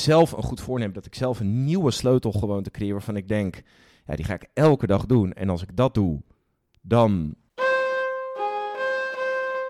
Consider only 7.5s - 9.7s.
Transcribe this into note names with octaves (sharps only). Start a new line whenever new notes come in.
C5
G#4
C5
C5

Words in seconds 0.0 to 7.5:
zelf een goed voorneem, dat ik zelf een nieuwe sleutelgewoonte creëer waarvan ik denk, ja, die ga ik elke dag doen. En als ik dat doe, dan